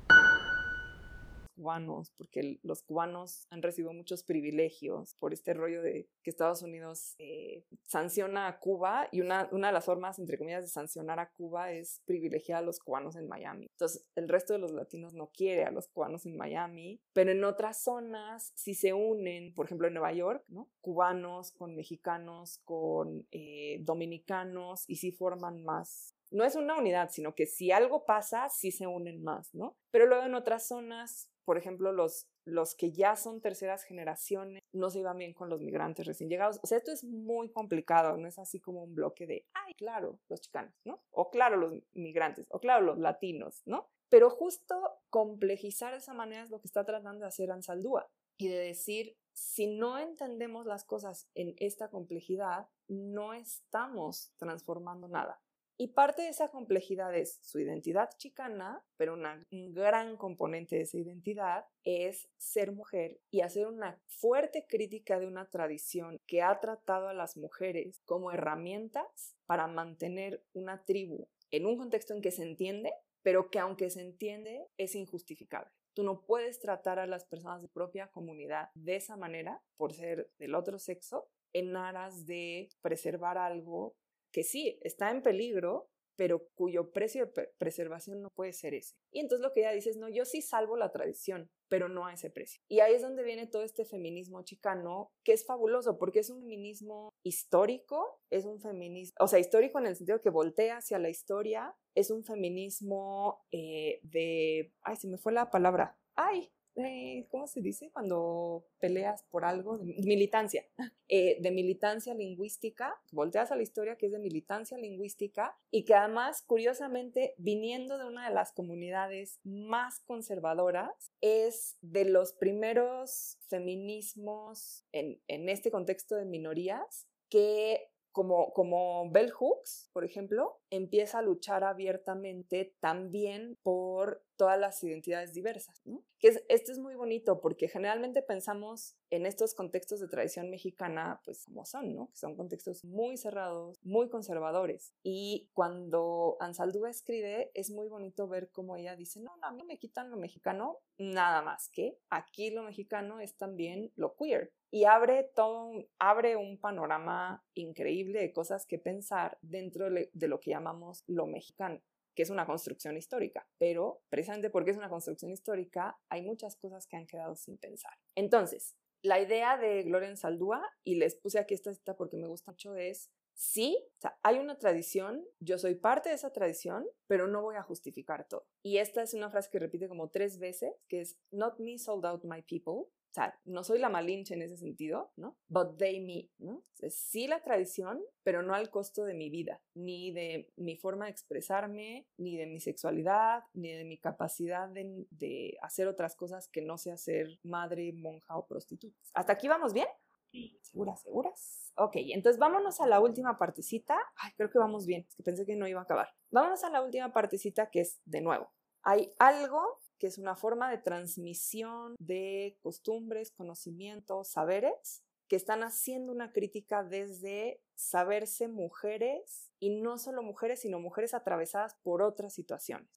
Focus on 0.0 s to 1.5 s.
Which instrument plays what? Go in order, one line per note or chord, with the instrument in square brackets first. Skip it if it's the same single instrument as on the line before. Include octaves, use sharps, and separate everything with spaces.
[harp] F#6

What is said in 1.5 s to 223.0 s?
cubanos porque los cubanos han recibido muchos privilegios por este rollo de que Estados Unidos eh, sanciona a Cuba y una, una de las formas, entre comillas, de sancionar a Cuba es privilegiar a los cubanos en Miami. Entonces, el resto de los latinos no quiere a los cubanos en Miami, pero en otras zonas sí se unen, por ejemplo, en Nueva York, ¿no? Cubanos con mexicanos, con eh, dominicanos y sí forman más no es una unidad, sino que si algo pasa, sí se unen más, ¿no? Pero luego en otras zonas, por ejemplo, los, los que ya son terceras generaciones no se iban bien con los migrantes recién llegados. O sea, esto es muy complicado, no es así como un bloque de, ay, claro, los chicanos, ¿no? O claro, los migrantes, o claro, los latinos, ¿no? Pero justo complejizar esa manera es lo que está tratando de hacer Ansaldúa y de decir, si no entendemos las cosas en esta complejidad, no estamos transformando nada. Y parte de esa complejidad es su identidad chicana, pero una, un gran componente de esa identidad es ser mujer y hacer una fuerte crítica de una tradición que ha tratado a las mujeres como herramientas para mantener una tribu en un contexto en que se entiende, pero que aunque se entiende es injustificable. Tú no puedes tratar a las personas de propia comunidad de esa manera por ser del otro sexo en aras de preservar algo que sí, está en peligro, pero cuyo precio de preservación no puede ser ese. Y entonces lo que ella dice es, no, yo sí salvo la tradición, pero no a ese precio. Y ahí es donde viene todo este feminismo chicano, que es fabuloso, porque es un feminismo histórico, es un feminismo, o sea, histórico en el sentido que voltea hacia la historia, es un feminismo eh, de, ay, se me fue la palabra, ay, eh, ¿cómo se dice? Cuando peleas por algo, militancia, eh, de militancia lingüística, volteas a la historia que es de militancia lingüística y que además, curiosamente, viniendo de una de las comunidades más conservadoras, es de los primeros feminismos en, en este contexto de minorías que como, como Bell Hooks, por ejemplo, empieza a luchar abiertamente también por todas las identidades diversas, ¿no? Que es, esto es muy bonito porque generalmente pensamos en estos contextos de tradición mexicana, pues como son, ¿no? Que son contextos muy cerrados, muy conservadores. Y cuando Ansaldúa escribe, es muy bonito ver cómo ella dice, no, no, a mí me quitan lo mexicano, nada más que aquí lo mexicano es también lo queer y abre todo, abre un panorama increíble de cosas que pensar dentro de lo que llamamos lo mexicano que es una construcción histórica, pero precisamente porque es una construcción histórica, hay muchas cosas que han quedado sin pensar. Entonces, la idea de Gloria Saldúa, y les puse aquí esta cita porque me gusta mucho, es sí, hay una tradición, yo soy parte de esa tradición, pero no voy a justificar todo. Y esta es una frase que repite como tres veces, que es, not me sold out my people, o sea, no soy la malinche en ese sentido, ¿no? But they me, ¿no? sí la tradición, pero no al costo de mi vida, ni de mi forma de expresarme, ni de mi sexualidad, ni de mi capacidad de, de hacer otras cosas que no sea ser madre, monja o prostituta. ¿Hasta aquí vamos bien? Sí. ¿Seguras, seguras? Ok, entonces vámonos a la última partecita. Ay, creo que vamos bien, es que pensé que no iba a acabar. Vámonos a la última partecita que es, de nuevo, hay algo que es una forma de transmisión de costumbres, conocimientos, saberes, que están haciendo una crítica desde saberse mujeres y no solo mujeres, sino mujeres atravesadas por otras situaciones,